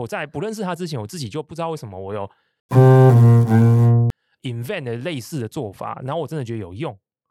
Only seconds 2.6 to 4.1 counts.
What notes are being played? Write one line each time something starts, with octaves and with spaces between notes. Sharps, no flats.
C3
A#2
A#2